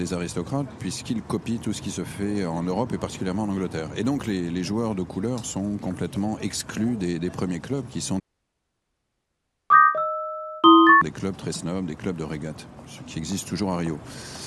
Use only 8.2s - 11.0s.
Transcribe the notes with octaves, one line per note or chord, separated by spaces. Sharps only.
D6 D#6 G6 A#6
D#5 E6
E4 C6 D#6 G7
C#6 A6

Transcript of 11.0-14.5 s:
des clubs très snobs, des clubs de régate, ce qui existe toujours à Rio.